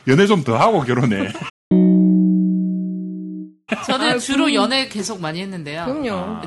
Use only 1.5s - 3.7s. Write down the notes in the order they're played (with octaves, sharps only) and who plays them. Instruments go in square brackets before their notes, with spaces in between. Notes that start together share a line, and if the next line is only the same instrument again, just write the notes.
[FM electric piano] F#3 D#4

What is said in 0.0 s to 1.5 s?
연애 좀 더 하고 결혼해.